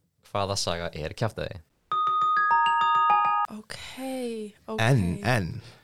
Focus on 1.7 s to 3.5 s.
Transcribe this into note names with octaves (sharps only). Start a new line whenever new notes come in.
D#6
D#6
D#6
G#6
A#5
F7
D#6
D#6
G#5
G#5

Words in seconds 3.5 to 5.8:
Ok, ok. En, en